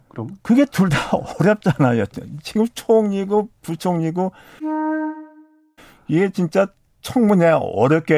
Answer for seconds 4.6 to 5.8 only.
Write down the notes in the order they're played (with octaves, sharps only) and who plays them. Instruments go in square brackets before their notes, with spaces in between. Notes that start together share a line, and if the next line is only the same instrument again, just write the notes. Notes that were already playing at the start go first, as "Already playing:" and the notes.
[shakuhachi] D#4